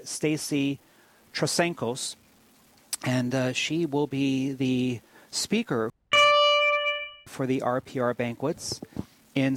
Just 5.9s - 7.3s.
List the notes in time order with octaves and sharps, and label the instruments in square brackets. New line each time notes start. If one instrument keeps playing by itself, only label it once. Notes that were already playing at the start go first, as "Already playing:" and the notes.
[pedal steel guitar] D5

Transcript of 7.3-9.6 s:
for the RPR banquets in